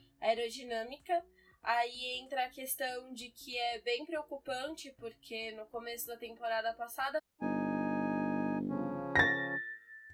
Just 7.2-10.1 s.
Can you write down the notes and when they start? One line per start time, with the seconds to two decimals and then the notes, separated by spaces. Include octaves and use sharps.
7.41 G1 D#4 G#5
8.69 C#3 F3 C#4
9.16 A6 A#6